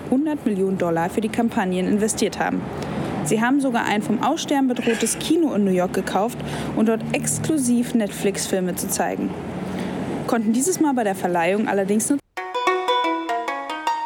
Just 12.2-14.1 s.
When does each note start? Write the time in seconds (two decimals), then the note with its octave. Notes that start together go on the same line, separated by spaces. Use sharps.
12.37 F#3
12.54 B4
12.67 F#4
12.88 B4
13.04 E4
13.29 A#3
13.48 C#4
13.70 D#4
13.87 A#5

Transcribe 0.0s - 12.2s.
100 Millionen Dollar für die Kampagnen investiert haben. Sie haben sogar ein vom Aussterben bedrohtes Kino in New York gekauft und dort exklusiv Netflix-Filme zu zeigen. Konnten dieses Mal bei der Verleihung allerdings nur